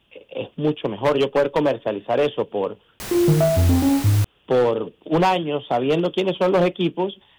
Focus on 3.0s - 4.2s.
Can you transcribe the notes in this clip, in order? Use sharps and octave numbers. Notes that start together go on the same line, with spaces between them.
F4
D#3
E5
F2
C4
C#4
G#2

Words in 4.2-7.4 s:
por un año sabiendo quiénes son los equipos